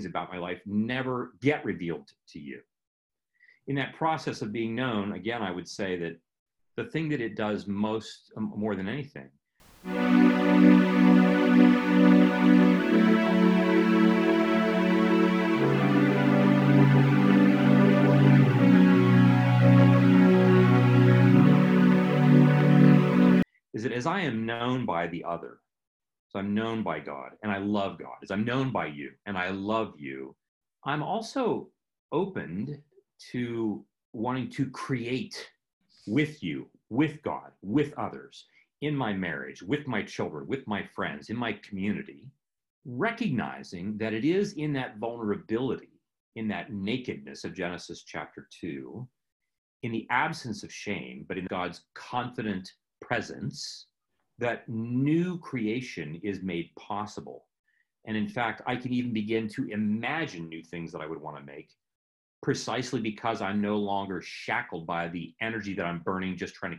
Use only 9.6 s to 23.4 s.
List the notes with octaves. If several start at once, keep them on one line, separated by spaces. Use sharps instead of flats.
F#3 B3 D4
F#3 A3 E4
C#3 G3 B3 D4
B2 F#3 C#4
D3 F#3 B3